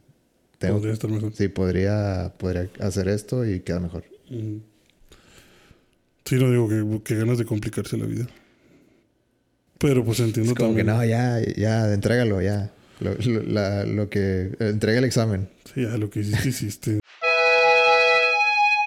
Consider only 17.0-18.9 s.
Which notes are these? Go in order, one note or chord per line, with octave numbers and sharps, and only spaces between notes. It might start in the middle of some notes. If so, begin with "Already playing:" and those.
B4 E5 G#5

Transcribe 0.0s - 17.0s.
tengo, Podría estar mejor. sí, podría, podría hacer esto y queda mejor. Sí, no digo que, que ganas de complicarse la vida. Pero pues entiendo Es como que también. no, ya, ya, entrégalo, ya. Lo, lo- la- lo que, entrega el examen. Sí, ya lo que hiciste, hiciste.